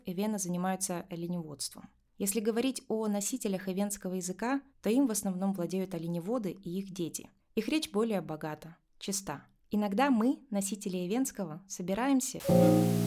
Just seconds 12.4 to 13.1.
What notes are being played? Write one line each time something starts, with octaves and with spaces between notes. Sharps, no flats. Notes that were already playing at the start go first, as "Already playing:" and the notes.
C#5
A#1 C5
D#4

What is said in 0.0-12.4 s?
эвены занимаются оленеводством. Если говорить о носителях эвенского языка, то им в основном владеют оленеводы и их дети. Их речь более богата, чиста. Иногда мы, носители эвенского, собираемся